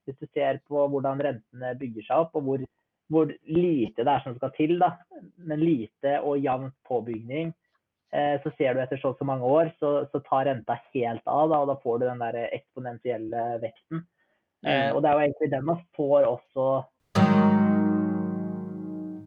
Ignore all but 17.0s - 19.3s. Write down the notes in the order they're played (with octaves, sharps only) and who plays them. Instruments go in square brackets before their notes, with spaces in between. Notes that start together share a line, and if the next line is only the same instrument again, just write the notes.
[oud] G#2 D#3 F#3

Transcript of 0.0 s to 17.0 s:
Hvis du ser på hvordan rentene bygger seg opp, og hvor hvor lite det er som skal til, da. Men lite og jevn påbygning. Eh, så ser du etter så så mange år, så, så tar renta helt av, da, og da får du den der eksponentielle veksten. Eh, mm. og det er jo egentlig den man får også